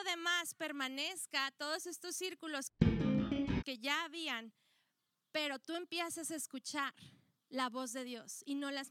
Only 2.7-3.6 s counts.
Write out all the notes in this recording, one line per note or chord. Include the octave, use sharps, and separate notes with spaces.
G1 E3 A3 A#3
D3 G#3 C4
A1
C#4
D#1 B1 F#2 D3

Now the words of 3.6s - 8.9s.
que ya habían, pero tú empiezas a escuchar la voz de Dios y no las